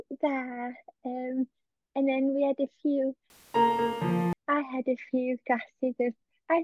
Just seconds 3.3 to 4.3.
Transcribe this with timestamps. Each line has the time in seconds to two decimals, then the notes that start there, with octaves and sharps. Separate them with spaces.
3.54 A#3 A#5
3.79 A#3
4.01 F3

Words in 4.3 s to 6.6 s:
I had a few glasses of. I